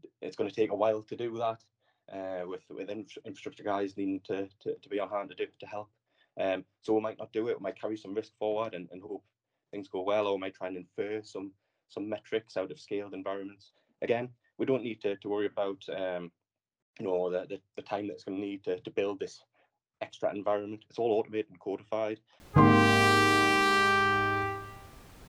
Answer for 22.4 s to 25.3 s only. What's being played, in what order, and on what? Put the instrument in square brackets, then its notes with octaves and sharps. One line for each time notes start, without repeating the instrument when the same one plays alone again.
[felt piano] G#2 A#3 C6 [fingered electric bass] D3 C4 [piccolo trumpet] G4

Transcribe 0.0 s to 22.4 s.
it's going to take a while to do that. Uh, with with infrastructure guys needing to, to, to be on hand to do to help. Um, so we might not do it. We might carry some risk forward and, and hope things go well, or we might try and infer some some metrics out of scaled environments. Again, we don't need to, to worry about um, you know the, the, the time that's going to need to, to build this extra environment. It's all automated and codified.